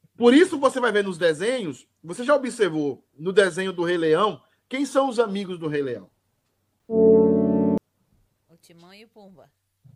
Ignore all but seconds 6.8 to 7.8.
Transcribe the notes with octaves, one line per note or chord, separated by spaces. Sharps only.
F#2 D3 A3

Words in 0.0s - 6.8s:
Por isso você vai ver nos desenhos, você já observou no desenho do Rei Leão, quem são os amigos do Rei Leão?